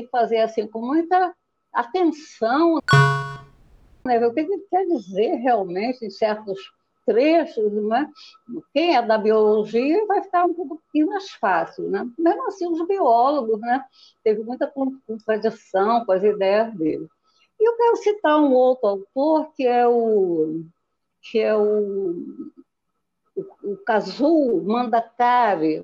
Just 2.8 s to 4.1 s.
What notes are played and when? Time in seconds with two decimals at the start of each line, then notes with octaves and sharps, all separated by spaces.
2.88 C#3 C#6 F#6